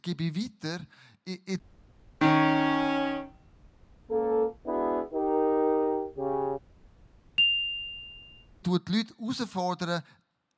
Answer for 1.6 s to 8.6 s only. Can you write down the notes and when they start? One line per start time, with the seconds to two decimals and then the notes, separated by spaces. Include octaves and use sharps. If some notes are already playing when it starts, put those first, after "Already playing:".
2.21 D#3 C#4
4.10 C#2 A#3 A4
4.66 G#3 B3 D4 E4 F#4 G#4
5.14 D#4 G4 A#4
6.18 C#3 G4
7.38 F7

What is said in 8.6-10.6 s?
tue die Leute herausfordern,